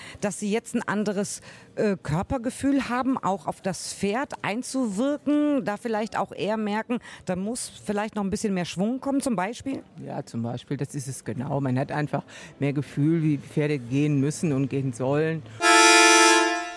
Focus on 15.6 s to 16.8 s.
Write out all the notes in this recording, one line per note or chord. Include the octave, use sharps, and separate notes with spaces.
E4 F4 A4